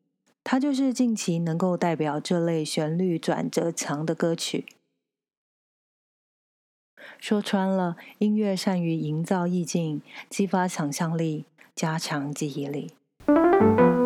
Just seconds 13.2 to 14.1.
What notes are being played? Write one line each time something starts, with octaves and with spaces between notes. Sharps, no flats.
D4
E4
F4
G4
G2 A3 A4
F3 B3 B4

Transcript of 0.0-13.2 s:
它就是近期能够代表这类旋律转折强的歌曲。说穿了，音乐善于营造意境，激发想象力，加强记忆力。